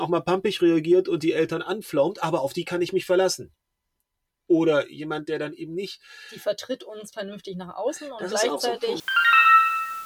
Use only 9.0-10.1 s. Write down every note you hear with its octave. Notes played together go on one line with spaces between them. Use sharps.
G6
F6
A#6
E6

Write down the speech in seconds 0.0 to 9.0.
auch mal pampig reagiert und die Eltern anflaumt, aber auf die kann ich mich verlassen. Oder jemand, der dann eben nicht. Die vertritt uns vernünftig nach außen und gleichzeitig,